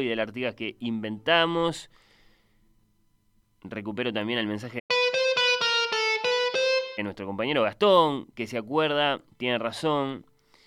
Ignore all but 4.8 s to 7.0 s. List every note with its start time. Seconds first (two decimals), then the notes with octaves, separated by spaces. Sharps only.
4.90 B4
5.14 C5
5.37 B4
5.61 A#4
5.92 A4
6.24 B4
6.55 C5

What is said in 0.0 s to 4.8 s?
y del Artigas que inventamos. Recupero también el mensaje